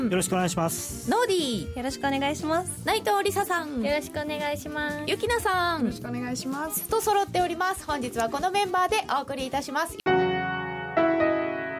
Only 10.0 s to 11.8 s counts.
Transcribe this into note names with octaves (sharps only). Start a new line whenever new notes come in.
E2 C#3 F#3 F#4 F#5
E4 E5
D#5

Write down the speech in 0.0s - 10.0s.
よろしくお願いします。ノーディー。よろしくお願いします。内藤梨沙さん。よろしくお願いします。ゆきなさん。よろしくお願いします。と揃っております。本日はこのメンバーでお送りいたします。